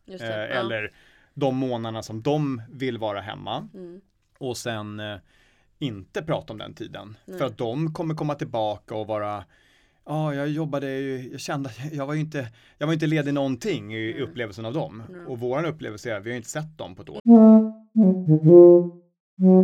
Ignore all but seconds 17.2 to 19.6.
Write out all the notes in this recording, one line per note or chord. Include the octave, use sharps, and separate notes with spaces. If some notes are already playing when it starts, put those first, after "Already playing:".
A#3
A3
A3
F#3
D#3
D#3
F3
F#3